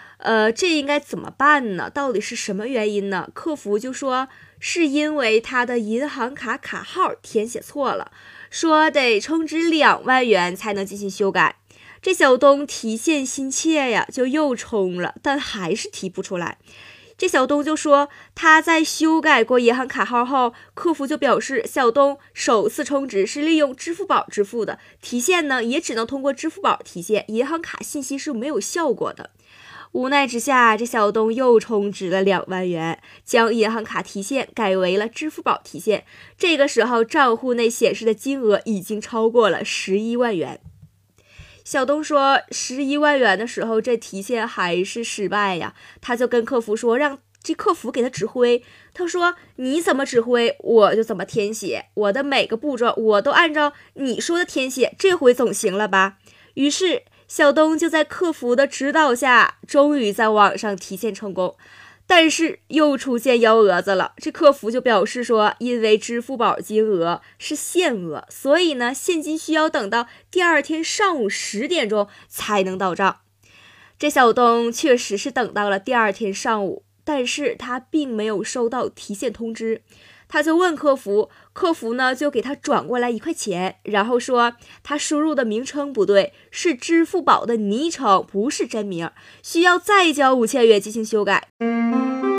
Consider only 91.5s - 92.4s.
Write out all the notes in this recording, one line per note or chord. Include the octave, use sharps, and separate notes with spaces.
A#3
C4
G4